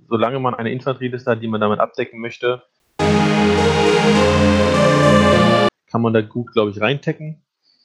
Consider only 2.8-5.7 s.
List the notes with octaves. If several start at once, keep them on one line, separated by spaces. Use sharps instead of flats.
F2 D#3 G#3 G#4
A#4
A#4
F2 D3 G#3 C5
D5
D5
A#2 F3 G#3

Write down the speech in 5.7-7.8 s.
kann man da gut, glaube ich, reintecken.